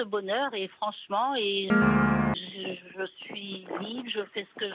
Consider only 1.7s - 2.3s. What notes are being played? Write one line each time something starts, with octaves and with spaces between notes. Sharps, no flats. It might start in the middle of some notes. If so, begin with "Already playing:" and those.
Already playing: F3 G#3 A#3 F6
D2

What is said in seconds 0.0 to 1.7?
bonheur et franchement, et